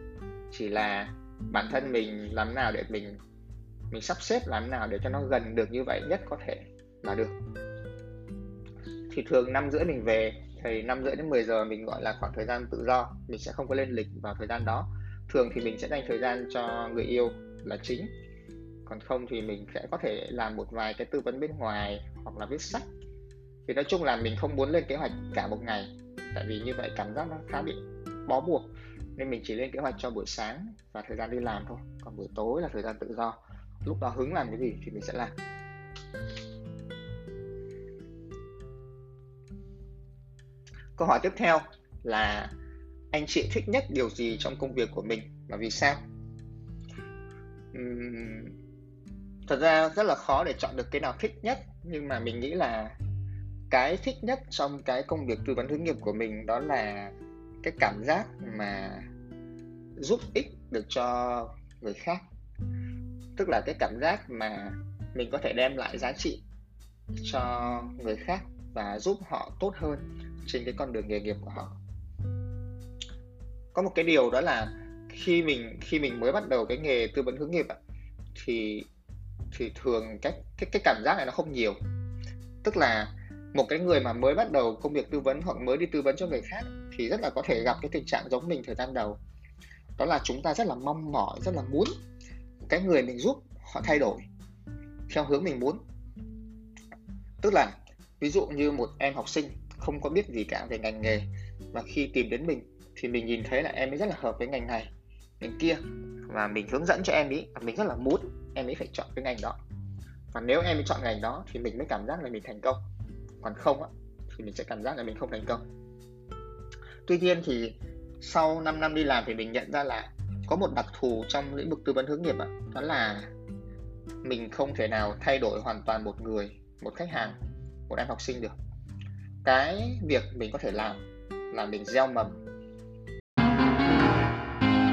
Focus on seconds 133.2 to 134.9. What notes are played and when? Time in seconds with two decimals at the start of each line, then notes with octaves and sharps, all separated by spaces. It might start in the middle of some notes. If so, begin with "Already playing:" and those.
133.38 C#2 C#3 A#3
133.58 C2 C3 C4
133.79 C#4
133.85 F3
133.89 D#2 D#3
133.99 A#1 A#2
134.61 G#2 C4